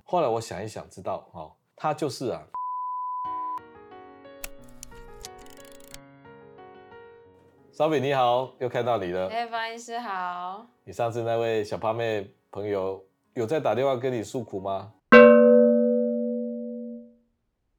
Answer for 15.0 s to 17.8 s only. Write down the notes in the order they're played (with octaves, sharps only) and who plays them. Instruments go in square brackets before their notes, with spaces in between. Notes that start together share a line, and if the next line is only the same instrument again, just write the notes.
[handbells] A#3 B4 D5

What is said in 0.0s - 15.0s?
后来我想一想，知道哦，他就是啊。小比你好，又看到你了。哎，方医师好。你上次那位小胖妹朋友有在打电话跟你诉苦吗？